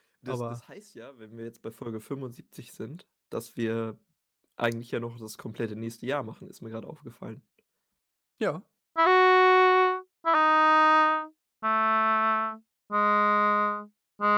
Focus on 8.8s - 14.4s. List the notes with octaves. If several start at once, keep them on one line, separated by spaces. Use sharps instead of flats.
E4
F#4
E4
D#4
A3
G#3
G#3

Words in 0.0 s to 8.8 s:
Das, aber das heißt ja, wenn wir jetzt bei Folge 75 sind, dass wir eigentlich ja noch das komplette nächste Jahr machen, ist mir gerade aufgefallen. Ja,